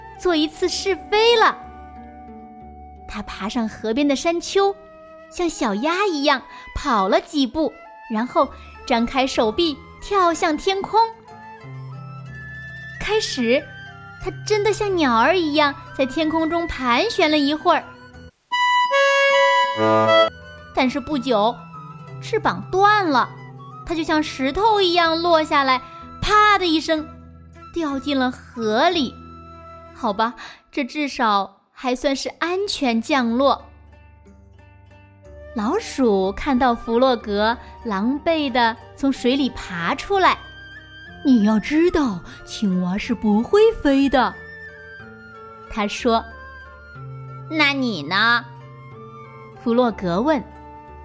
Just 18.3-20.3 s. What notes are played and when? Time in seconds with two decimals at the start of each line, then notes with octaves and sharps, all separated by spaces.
18.52 B5
18.92 C#5
19.33 B5
19.76 A2
20.07 E5